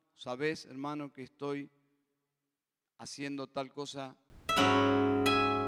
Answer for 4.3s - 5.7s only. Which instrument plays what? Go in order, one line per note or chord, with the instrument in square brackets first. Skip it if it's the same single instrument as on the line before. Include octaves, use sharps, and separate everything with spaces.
[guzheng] E5
G#2 F#3 C#4 E4 C#5 F#5
E5 G#5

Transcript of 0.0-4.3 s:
¿Sabes hermano que estoy haciendo tal cosa